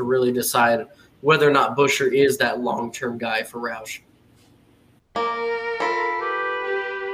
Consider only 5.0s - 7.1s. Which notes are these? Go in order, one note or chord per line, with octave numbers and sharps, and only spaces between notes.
A#3 A#4
F4 A4 B5
G4 B4
G4 G5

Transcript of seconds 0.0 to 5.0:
really decide whether or not Buescher is that long term guy for Roush.